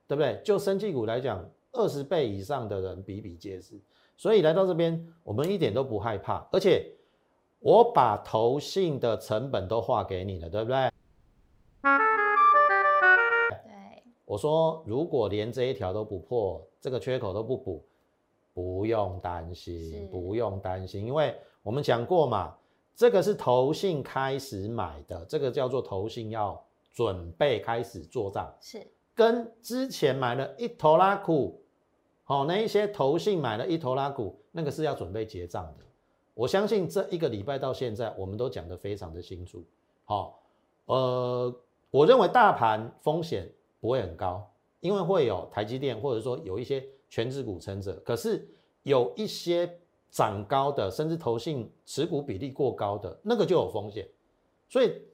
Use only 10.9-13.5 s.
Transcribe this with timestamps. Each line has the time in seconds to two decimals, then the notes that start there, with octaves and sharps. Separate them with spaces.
11.85 C#4
11.99 A4
12.17 G#4
12.36 D6
12.55 D5
12.70 G4
12.84 D5
13.02 F#4
13.17 A#4
13.31 A#4